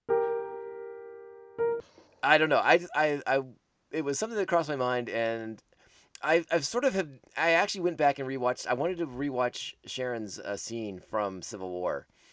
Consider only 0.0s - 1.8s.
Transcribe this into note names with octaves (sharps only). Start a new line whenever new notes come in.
G4 A#4
A#4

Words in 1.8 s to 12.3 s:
I don't know. I, I, I, it was something that crossed my mind, and I, I've sort of have. I actually went back and rewatched. I wanted to rewatch Sharon's uh, scene from Civil War,